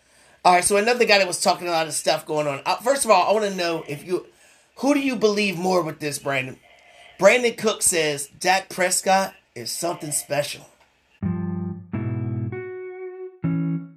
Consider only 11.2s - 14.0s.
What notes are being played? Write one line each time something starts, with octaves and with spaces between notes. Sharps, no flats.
G2 F3
G#2 B2 E4
F#4
E3 C#4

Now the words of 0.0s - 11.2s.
All right. So another guy that was talking a lot of stuff going on. Uh, first of all, I want to know if you, who do you believe more with this, Brandon? Brandin Cook says Dak Prescott is something special,